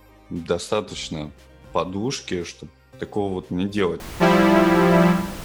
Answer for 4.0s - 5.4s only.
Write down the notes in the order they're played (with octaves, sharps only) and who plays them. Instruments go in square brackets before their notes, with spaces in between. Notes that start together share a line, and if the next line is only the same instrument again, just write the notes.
[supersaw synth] F3 G3 E4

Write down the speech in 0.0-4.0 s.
достаточно подушки, чтобы такого вот не делать.